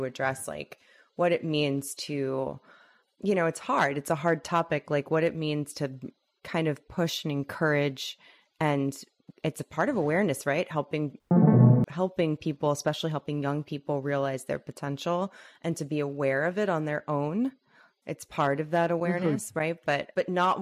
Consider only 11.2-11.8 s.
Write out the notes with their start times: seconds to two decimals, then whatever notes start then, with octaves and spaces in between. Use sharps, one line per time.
11.31 F3
11.36 A3
11.42 D3
11.47 A3
11.53 B2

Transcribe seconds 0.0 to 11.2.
address like what it means to, you know, it's hard. It's a hard topic, like what it means to kind of push and encourage and it's a part of awareness, right? Helping,